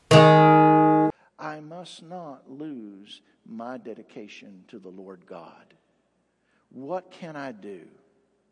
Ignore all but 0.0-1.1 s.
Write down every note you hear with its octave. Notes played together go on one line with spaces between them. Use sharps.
D#3 G#3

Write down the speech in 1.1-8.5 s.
I must not lose my dedication to the Lord God. What can I do?